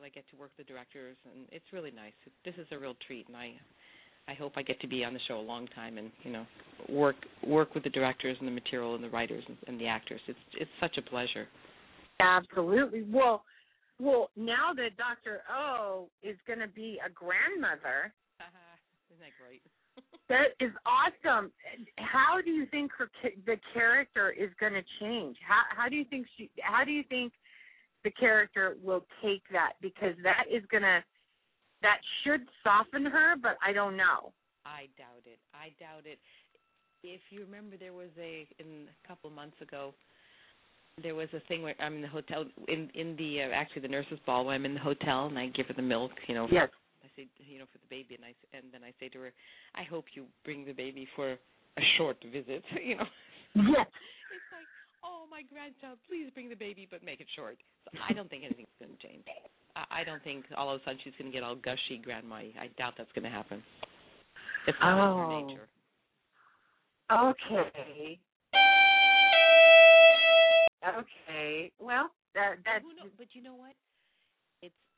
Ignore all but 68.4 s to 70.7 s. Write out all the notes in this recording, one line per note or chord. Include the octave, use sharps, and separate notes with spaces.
G5
E5
E5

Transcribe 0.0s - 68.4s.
I get to work with the directors, and it's really nice. This is a real treat, and I, I hope I get to be on the show a long time, and you know, work work with the directors and the material and the writers and, and the actors. It's it's such a pleasure. Absolutely. Well, well, now that Doctor O is going to be a grandmother, isn't that great? that is awesome. How do you think her the character is going to change? How how do you think she? How do you think the character will take that because that is gonna that should soften her, but I don't know. I doubt it. I doubt it. If you remember, there was a in a couple of months ago. There was a thing where I'm in the hotel in in the uh, actually the nurses' ball. Where I'm in the hotel and I give her the milk, you know. Yes. I say, you know, for the baby, and I and then I say to her, I hope you bring the baby for a short visit, you know. Yes. it's like oh my grandchild, please bring the baby, but make it short. So I don't think anything's going to change. I, I don't think all of a sudden she's going to get all gushy, grandma. I doubt that's going to happen. It's not oh. in her oh. nature. Okay.